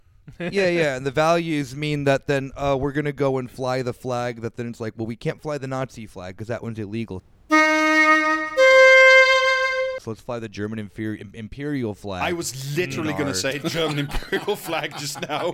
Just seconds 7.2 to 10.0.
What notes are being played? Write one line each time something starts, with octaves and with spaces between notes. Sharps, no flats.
D#4
C5